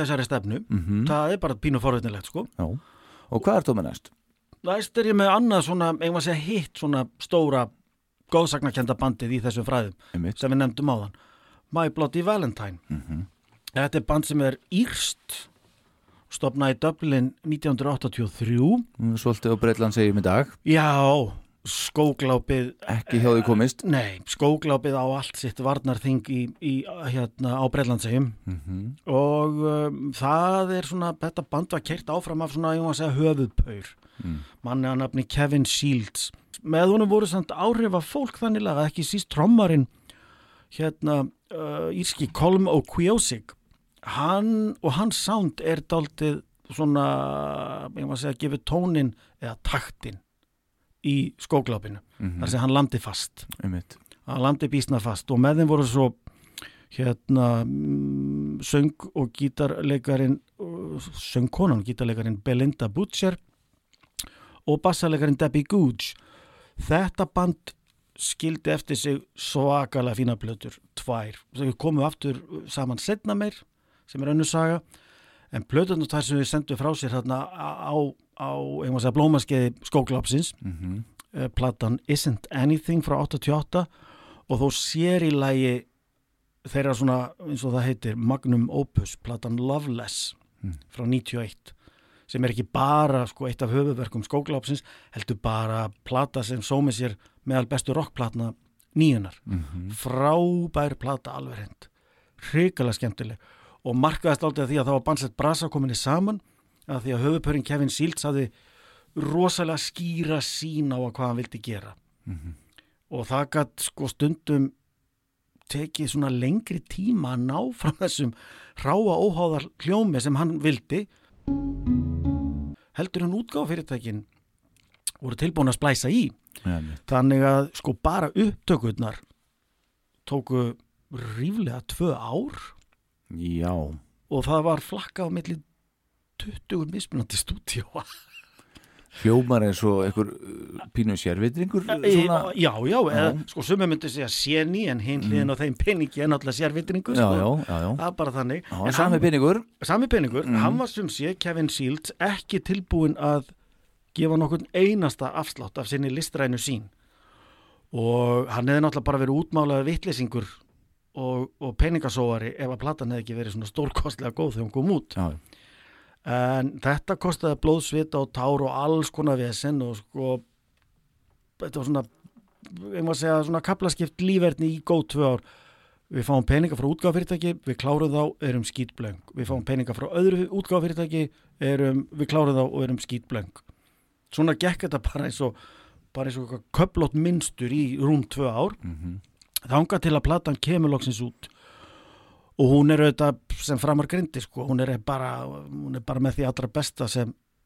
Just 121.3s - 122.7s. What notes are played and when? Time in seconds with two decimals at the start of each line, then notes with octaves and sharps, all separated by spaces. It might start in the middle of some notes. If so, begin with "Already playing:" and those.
121.47 F#1 C#4
121.86 E2 C#3 B3
122.24 D2 C#4